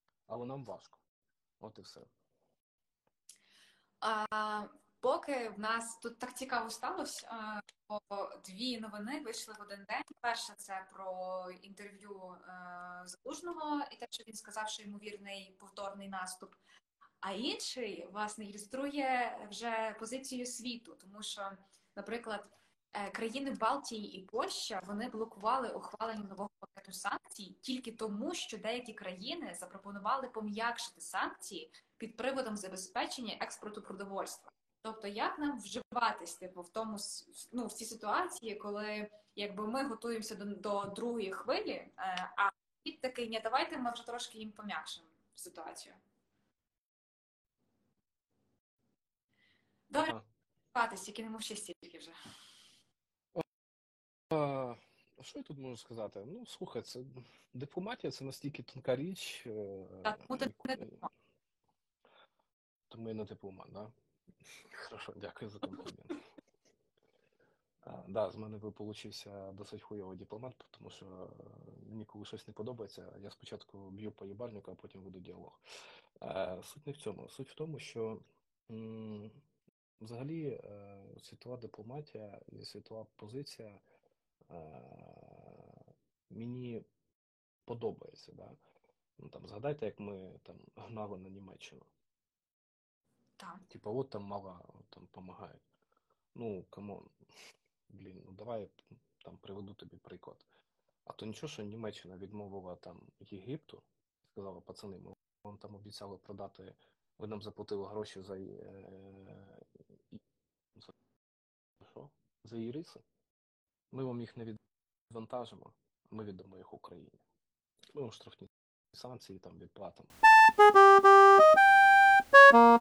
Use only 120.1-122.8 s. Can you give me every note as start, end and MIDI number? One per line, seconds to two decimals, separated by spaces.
120.24 120.48 81
120.59 120.69 68
120.75 120.98 67
121.04 121.38 67
121.39 121.53 75
121.57 122.19 79
122.34 122.50 73
122.53 122.76 58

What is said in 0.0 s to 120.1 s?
але нам важко. От і все. А, поки в нас тут так цікаво сталося, бо дві новини вийшли в один день. Перша це про інтерв'ю е, Залужного і те, що він сказав, що ймовірний повторний наступ. А інший, власне, ілюструє вже позицію світу, тому що, наприклад, країни Балтії і Польща вони блокували ухвалення нового пакету санкцій тільки тому, що деякі країни запропонували пом'якшити санкції під приводом забезпечення експорту продовольства. Тобто, як нам вживатись типу, в тому ну, в цій ситуації, коли якби ми готуємося до, до другої хвилі, е, а світ такий, ні, давайте ми вже трошки їм пом'якшимо ситуацію. Давай Ага. тільки не мовчи стільки вже. Що я тут можу сказати? Ну, слухай, це дипломатія це настільки тонка річ. е, Так, тому дипломат. Тому я не дипломат, да? Хорошо, дякую за комплімент. Да, з мене получився досить хуйовий дипломат, тому що мені коли щось не подобається, я спочатку б'ю по їбальнику, а потім веду діалог. Е, Суть не в цьому. Суть в тому, що взагалі е, світова дипломатія і світова позиція мені подобається. Да? Ну, там, згадайте, як ми там гнали на Німеччину. Так. Типа, от там мало там помагають. Ну, come on, блін, ну давай там приведу тобі приклад. А то нічого, що Німеччина відмовила там Єгипту, сказала, пацани, ми вам там обіцяли продати, ви нам заплатили гроші за, е, за що? За іриси. Ми вам їх не відвантажимо, ми віддамо їх Україні. Ми вам штрафні санкції там відплатимо.